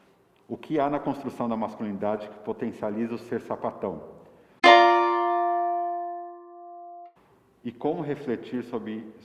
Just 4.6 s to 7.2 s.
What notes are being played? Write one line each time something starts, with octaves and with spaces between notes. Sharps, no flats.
F4 D5 A#5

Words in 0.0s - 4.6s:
O que há na construção da masculinidade que potencializa o ser sapatão?